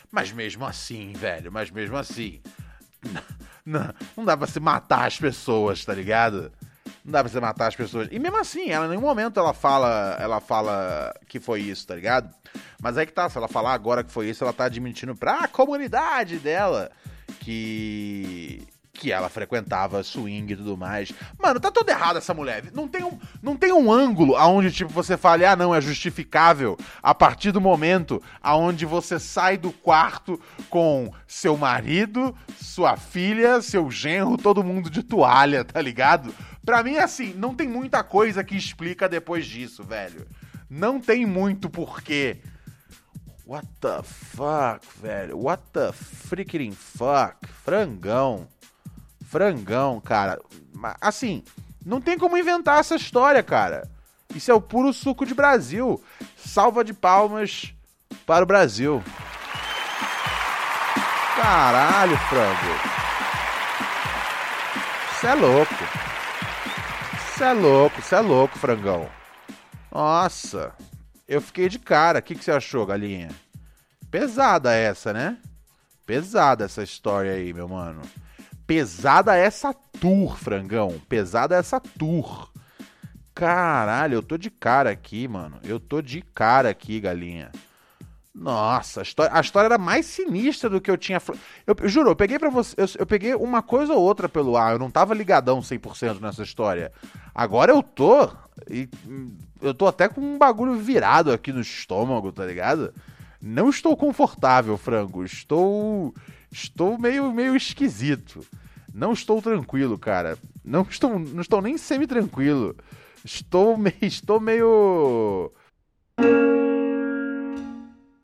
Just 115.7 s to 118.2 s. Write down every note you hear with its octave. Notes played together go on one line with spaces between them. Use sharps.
A#3 C#4 A#4 E7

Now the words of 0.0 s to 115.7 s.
Mas mesmo assim, velho, mas mesmo assim. Não, não dá pra se matar as pessoas, tá ligado? Não dá pra você matar as pessoas. E mesmo assim, ela em nenhum momento ela fala, ela fala que foi isso, tá ligado? Mas aí que tá, se ela falar agora que foi isso, ela tá admitindo pra comunidade dela que que ela frequentava swing e tudo mais. Mano, tá tudo errado essa mulher. Não tem um, não tem um ângulo aonde tipo você fale, ah, não, é justificável a partir do momento aonde você sai do quarto com seu marido, sua filha, seu genro, todo mundo de toalha, tá ligado? Pra mim, assim, não tem muita coisa que explica depois disso, velho. Não tem muito porquê. What the fuck, velho? What the freaking fuck? Frangão. Frangão, cara. Assim, não tem como inventar essa história, cara. Isso é o puro suco de Brasil. Salva de palmas para o Brasil. Caralho, frango. Você é louco. Você é louco, você é louco, frangão. Nossa, eu fiquei de cara. O que, que você achou, galinha? Pesada essa, né? Pesada essa história aí, meu mano. Pesada essa tour, frangão. Pesada essa tour. Caralho, eu tô de cara aqui, mano. Eu tô de cara aqui, galinha. Nossa, a história, a história era mais sinistra do que eu tinha. Eu, eu juro, eu peguei para você. Eu, eu, peguei uma coisa ou outra pelo ar. Eu não tava ligadão 100% nessa história. Agora eu tô. E, eu tô até com um bagulho virado aqui no estômago, tá ligado? Não estou confortável, frango. Estou. Estou meio, meio esquisito. Não estou tranquilo, cara. Não estou, não estou nem semi-tranquilo. Estou, meio, estou meio.